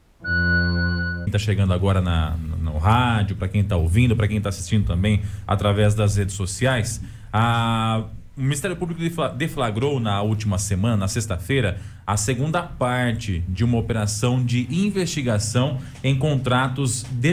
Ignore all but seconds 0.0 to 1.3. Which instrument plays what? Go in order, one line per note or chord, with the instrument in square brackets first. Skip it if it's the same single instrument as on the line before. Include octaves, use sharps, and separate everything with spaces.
[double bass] F2 [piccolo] F#6